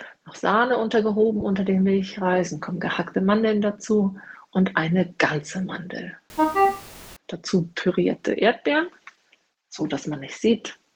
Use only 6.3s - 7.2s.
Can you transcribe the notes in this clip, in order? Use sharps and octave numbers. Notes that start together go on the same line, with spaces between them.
D#4
G4